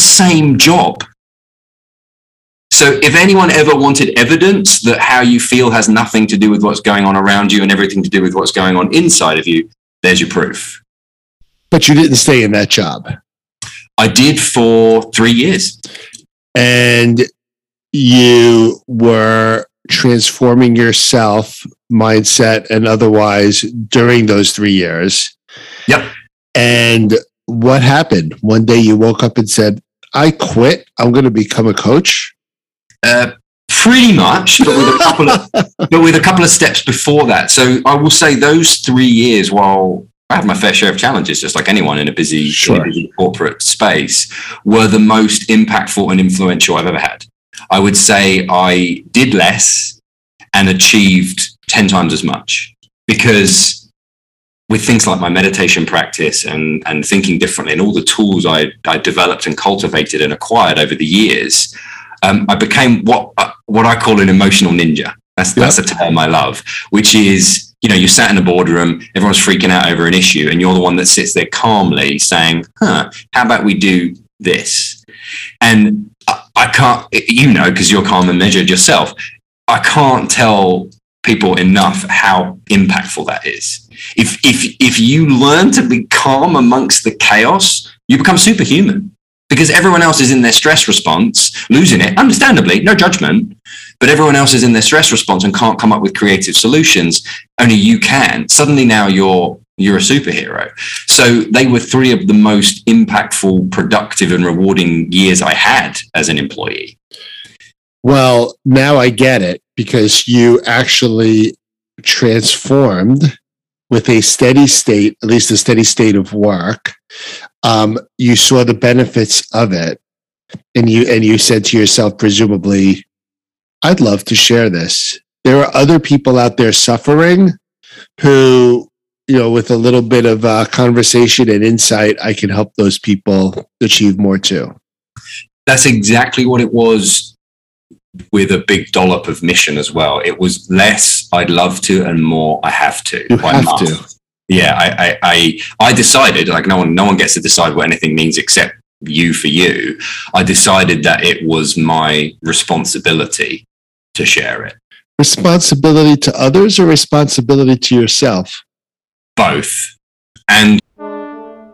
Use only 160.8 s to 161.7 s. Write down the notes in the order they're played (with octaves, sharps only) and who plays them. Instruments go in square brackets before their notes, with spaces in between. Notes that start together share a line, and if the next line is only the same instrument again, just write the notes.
[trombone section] G#3 [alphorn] D4
[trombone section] A3